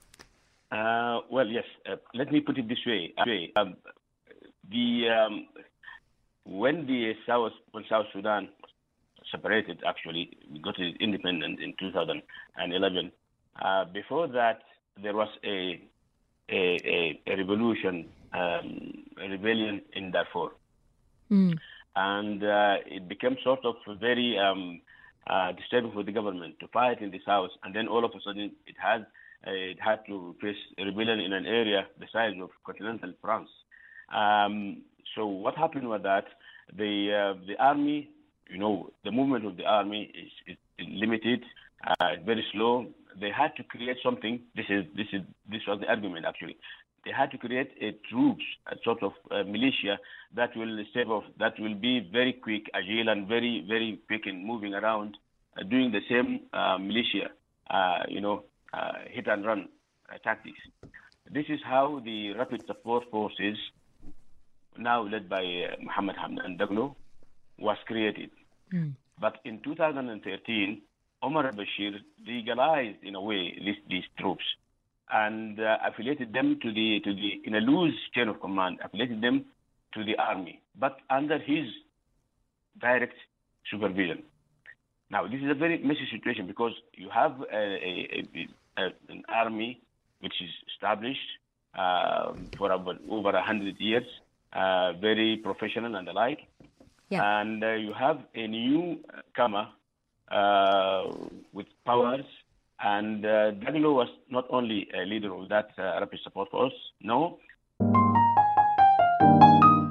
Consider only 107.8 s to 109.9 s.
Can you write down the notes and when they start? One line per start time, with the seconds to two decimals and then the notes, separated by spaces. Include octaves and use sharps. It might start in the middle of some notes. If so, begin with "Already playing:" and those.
Already playing: G#2 G3 A#3
107.94 C6
108.15 A#5
108.37 G#5
108.57 G#5
108.78 G5
108.99 F5
109.20 G2 D#3 G3 A#3 G5
109.41 G#5
109.62 D#6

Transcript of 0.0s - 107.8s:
Uh, well, yes. Uh, let me put it this way. Um, the um, when the South when South Sudan separated, actually. We got it independent in 2011. Uh, before that, there was a, a, a, a revolution, um, a rebellion in Darfur. Mm. And uh, it became sort of very um, uh, disturbing for the government to fight in the south. And then all of a sudden, it had, uh, it had to face a rebellion in an area the size of continental France. Um, so what happened was that the uh, the army you know, the movement of the army is, is limited, uh, very slow. They had to create something. This is this is this was the argument actually. They had to create a troops, a sort of uh, militia that will save off, that will be very quick, agile, and very very quick in moving around, uh, doing the same uh, militia, uh, you know, hit and run tactics. This is how the rapid support forces, now led by Muhammad Hamdan Daglo, was created. Mm. But in 2013, Omar Bashir legalized, in a way, these, these troops and uh, affiliated them to the to the in a loose chain of command, affiliated them to the army, but under his direct supervision. Now, this is a very messy situation because you have a, a, a, an army which is established uh, for about over a hundred years, uh, very professional and the like. Yeah. And uh, you have a new comer uh, with powers. And uh, Daglo was not only a leader of that uh, rapid support force, no,